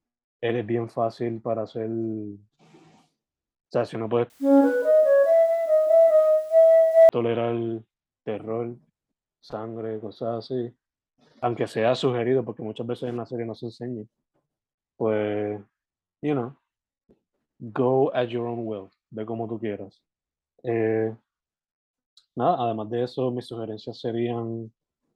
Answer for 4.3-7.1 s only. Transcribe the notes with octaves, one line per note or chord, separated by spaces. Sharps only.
C#4
B4
D#5
C#5
E5
E5
D#5
E5
D#5
E5
E5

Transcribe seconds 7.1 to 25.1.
tolerar terror, sangre, cosas así, aunque sea sugerido, porque muchas veces en la serie no se enseña, pues, you know, go at your own will, ve como tú quieras. Eh, nada, además de eso, mis sugerencias serían